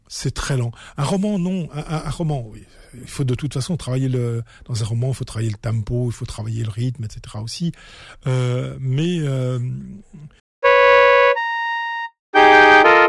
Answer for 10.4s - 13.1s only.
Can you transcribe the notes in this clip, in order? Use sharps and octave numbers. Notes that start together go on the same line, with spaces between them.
B4 C#5
A#5
D#4 G4 G#4 G5 G6
F4 A4 A#4 D#5